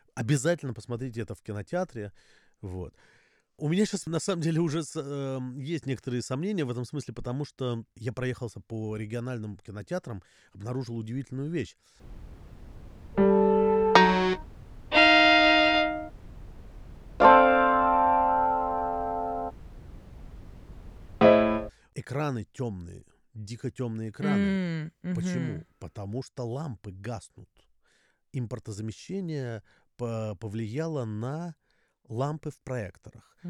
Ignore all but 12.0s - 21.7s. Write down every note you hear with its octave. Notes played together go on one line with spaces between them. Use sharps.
G3 A4
F#3 D#4
D#4 F5
C4 A4 D5 F5
A2 E4 G#4 C5 D#5